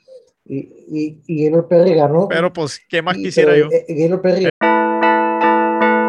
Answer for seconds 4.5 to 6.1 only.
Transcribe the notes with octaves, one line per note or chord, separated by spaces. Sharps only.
A3 E4 B4 E5 A5
A3 E4 B4 E5 A5
A3 E4 B4 E5 A5
A3 E4 B4 E5 A5